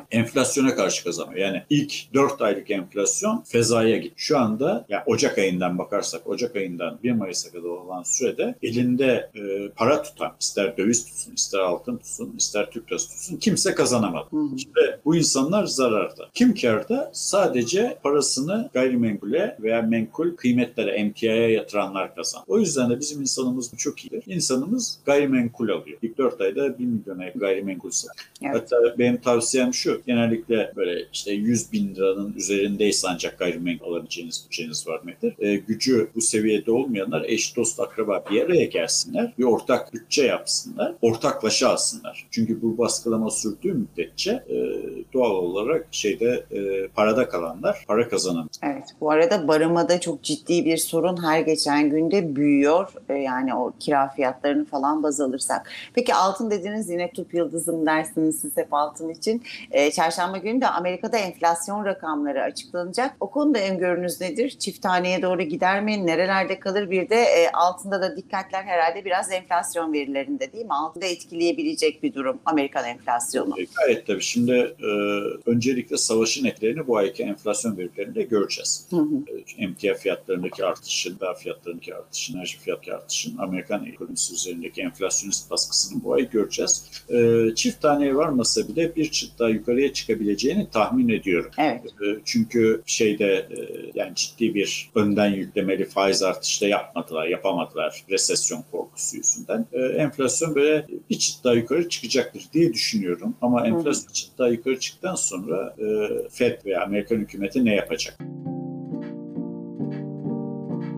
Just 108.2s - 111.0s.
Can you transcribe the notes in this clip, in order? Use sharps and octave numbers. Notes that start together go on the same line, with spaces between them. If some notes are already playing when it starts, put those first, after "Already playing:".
Already playing: D3 F3 C4
D3 F3 C4
F3 A#3 D4
F3 A#3 D4
D3 G3 A#3
D3 G3 A#3
D3 F3 A#3 F4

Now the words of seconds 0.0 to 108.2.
Enflasyona karşı kazanıyor. Yani ilk 4 aylık enflasyon fezaya gitti. Şu anda ya Ocak ayından bakarsak Ocak ayından 1 Mayıs'a kadar olan sürede elinde e, para tutan ister döviz tutsun, ister altın tutsun, ister Türk lirası tutsun kimse kazanamadı. Hı hı. Ve bu insanlar zararda. Kim karda? Sadece parasını gayrimenkule veya menkul kıymetlere, emtiaya yatıranlar kazan. O yüzden de bizim insanımız çok iyidir. İnsanımız gayrimenkul alıyor. İlk 4 ayda 1 milyona gayrimenkul satıyor. Evet. Hatta benim tavsiyem şu. Genellikle böyle işte 100 bin liranın üzerindeyse ancak gayrimenkul alabileceğiniz bütçeniz var nedir? E, gücü bu seviyede olmayanlar eş, dost, akraba bir araya gelsinler. Bir ortak bütçe yapsınlar. Ortaklaşa alsınlar. Çünkü bu baskılama sürdüğü müddetçe e, doğal olarak şeyde e, parada kalanlar para kazanamıyor. Evet. Bu arada barınmada çok ciddi bir sorun her geçen günde büyüyor. Ee, Yani o kira fiyatlarını falan baz alırsak. Peki altın dediniz yine tup yıldızım dersiniz siz hep altın için. Ee, çarşamba günü de Amerika'da enflasyon rakamları açıklanacak. O konuda öngörünüz nedir? Çift taneye doğru gider mi? Nerelerde kalır? Bir de e, altında da dikkatler herhalde biraz enflasyon verilerinde değil mi? Altında etkileyebilecek bir durum Amerikan enflasyonu. E, gayet tabii. Şimdi e, öncelikle savaşın etkilerini bu ayki enflasyon verilerinde göreceğiz. Hı hı. Emtia fiyatlarındaki artışın, gıda fiyatlarındaki artışın, enerji fiyatlarındaki artışın, Amerikan ekonomisi üzerindeki enflasyonist baskısını bu ay göreceğiz. E, çift taneye varmasa bile bir çıt daha yukarıya çıkabileceğini tahmin ediyorum. Evet. E, Çünkü şeyde e, yani ciddi bir önden yüklemeli faiz artışı da yapmadılar, yapamadılar resesyon korkusu yüzünden. E, Enflasyon böyle bir çıt daha yukarı çıkacaktır diye düşünüyorum. Ama enflasyon çıt daha yukarı çıktıktan sonra e, FED veya Amerikan hükümeti ne yapacak?